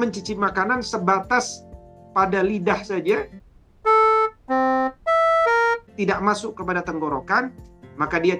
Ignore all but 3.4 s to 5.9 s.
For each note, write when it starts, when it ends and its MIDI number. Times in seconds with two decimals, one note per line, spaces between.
3.85 4.25 69
4.49 4.87 60
5.07 5.45 76
5.46 5.73 70